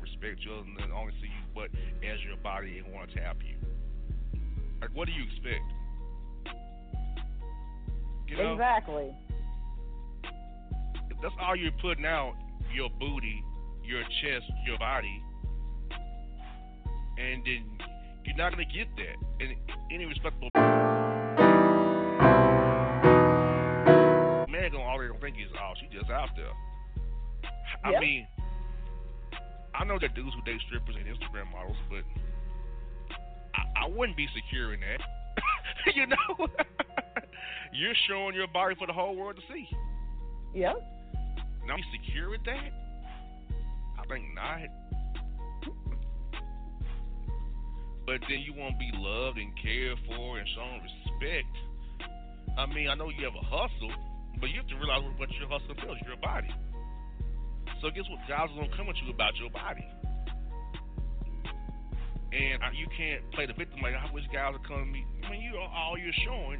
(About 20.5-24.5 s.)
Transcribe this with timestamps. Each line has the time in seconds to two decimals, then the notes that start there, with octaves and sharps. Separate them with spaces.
20.55 A#2 F3 A3 D4 G4
21.37 E3 G3 B3 D#4
22.20 C2 B2 G3 C4 E4
23.02 E2 B2 F#3 B3 D#4
23.85 D#3 F#3 B3 E4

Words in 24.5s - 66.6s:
man gonna already think is, oh, she just out there. I Yep. mean, I know that dudes who date strippers and Instagram models, but I, I wouldn't be secure in that. you know, you're showing your body for the whole world to see. Yep. Now, be secure with that? I think not. But then you want to be loved and cared for and shown respect. I mean, I know you have a hustle, but you have to realize what your hustle feels, your body. So guess what? Guys are gonna come at you about your body, and you can't play the victim like I wish guys would come to me. I mean, you all you're showing